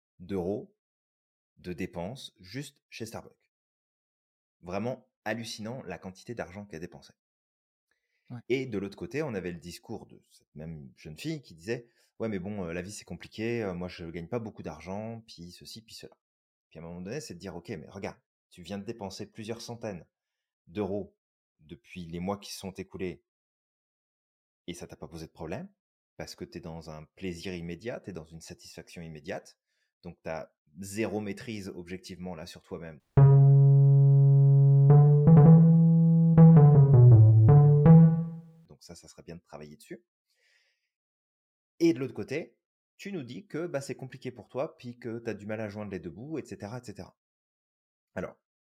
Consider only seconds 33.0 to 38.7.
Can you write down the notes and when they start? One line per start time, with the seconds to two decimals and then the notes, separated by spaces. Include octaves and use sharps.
33.17 C#3
34.90 D3
35.27 E3
35.37 D3
35.45 E3
36.37 E3
36.56 D3
36.75 C#3
36.93 B2
37.11 A2
37.48 D3
37.86 E3